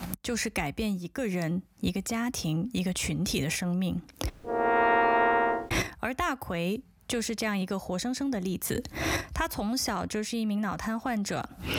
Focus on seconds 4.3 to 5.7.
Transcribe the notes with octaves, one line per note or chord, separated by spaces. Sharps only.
B1 A2 C3 A#3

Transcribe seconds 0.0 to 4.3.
就是改变一个人、一个家庭、一个群体的生命。